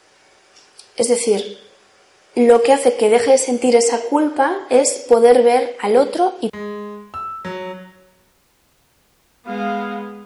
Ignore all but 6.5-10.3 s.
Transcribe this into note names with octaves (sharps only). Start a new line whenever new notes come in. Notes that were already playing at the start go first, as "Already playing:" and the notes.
G#3
E6
F#3
G#3 B3 F5